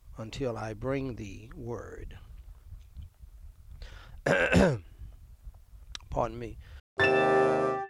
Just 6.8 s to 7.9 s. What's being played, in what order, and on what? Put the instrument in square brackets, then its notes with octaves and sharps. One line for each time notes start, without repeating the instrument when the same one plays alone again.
[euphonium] D#2 [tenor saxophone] C3 [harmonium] G4 [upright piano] A6 E7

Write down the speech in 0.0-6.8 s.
until I bring thee word. Pardon me.